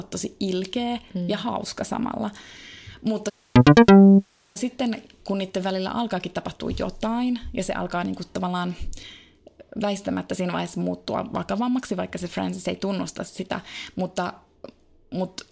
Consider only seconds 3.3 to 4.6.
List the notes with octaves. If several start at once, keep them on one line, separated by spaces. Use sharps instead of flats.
B2
D3
A#3
G3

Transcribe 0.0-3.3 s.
tosi ilkeä mm. ja hauska samalla. Mutta